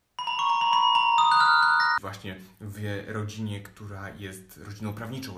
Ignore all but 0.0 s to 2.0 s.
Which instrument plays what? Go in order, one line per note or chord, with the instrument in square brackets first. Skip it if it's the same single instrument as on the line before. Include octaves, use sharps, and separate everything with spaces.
[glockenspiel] B5
A#5
C#6
A#5
B5
B5
A#5
D#6
F#6
F6
F#6
A#6